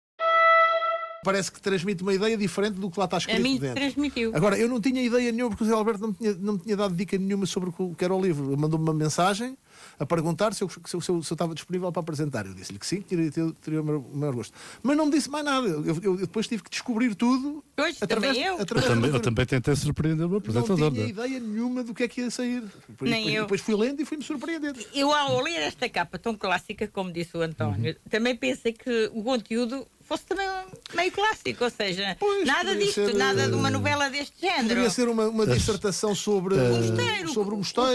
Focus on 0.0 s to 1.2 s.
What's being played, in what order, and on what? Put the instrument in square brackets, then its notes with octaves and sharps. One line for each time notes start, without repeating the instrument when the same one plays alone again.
[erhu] E5